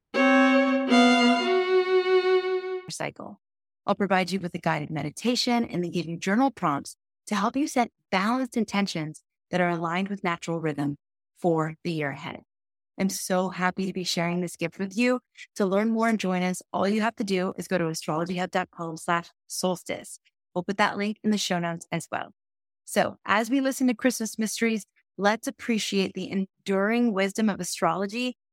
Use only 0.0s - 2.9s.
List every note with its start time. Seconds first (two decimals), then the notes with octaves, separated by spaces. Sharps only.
0.14 C4 C#5
0.87 B3 F5
1.42 F#4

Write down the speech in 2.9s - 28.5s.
cycle. I'll provide you with a guided meditation and then give you journal prompts to help you set balanced intentions that are aligned with natural rhythm for the year ahead. I'm so happy to be sharing this gift with you. To learn more and join us, all you have to do is go to astrologyhub.com slash solstice. We'll put that link in the show notes as well. So as we listen to Christmas mysteries, let's appreciate the enduring wisdom of astrology